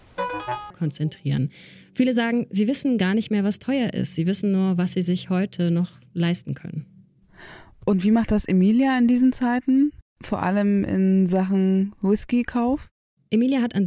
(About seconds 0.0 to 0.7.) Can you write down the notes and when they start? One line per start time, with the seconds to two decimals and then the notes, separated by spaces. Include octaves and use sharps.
0.18 F#3 B4
0.29 G#2 B4
0.40 G#4
0.48 B2
0.51 G#4